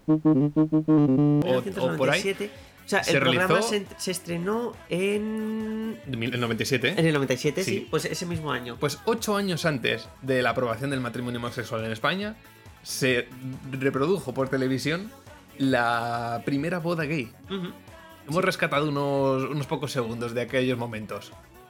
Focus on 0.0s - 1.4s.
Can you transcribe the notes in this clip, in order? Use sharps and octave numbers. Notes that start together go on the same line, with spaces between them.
D#3
D#3
C3
D3
D#3
D#3
D#3
D3
C3
D3